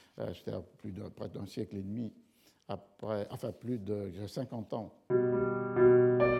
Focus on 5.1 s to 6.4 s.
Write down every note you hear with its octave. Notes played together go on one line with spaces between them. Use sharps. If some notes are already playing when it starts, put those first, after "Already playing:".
Already playing: B2 G3
G3
B2
D5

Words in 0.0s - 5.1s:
euh, c'est-à-dire plus de, près d'un siècle et demi enfin plus de 50 ans